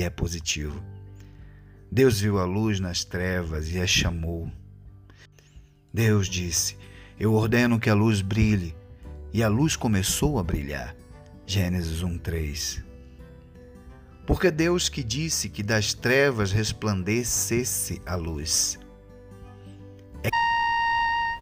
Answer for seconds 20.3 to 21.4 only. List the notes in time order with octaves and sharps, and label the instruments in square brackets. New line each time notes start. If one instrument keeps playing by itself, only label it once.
[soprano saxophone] A#5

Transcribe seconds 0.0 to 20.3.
é positivo. Deus viu a luz nas trevas e a chamou. Deus disse: eu ordeno que a luz brilhe. E a luz começou a brilhar. Gênesis 1:3. Porque Deus que disse que das trevas resplandecesse a luz. É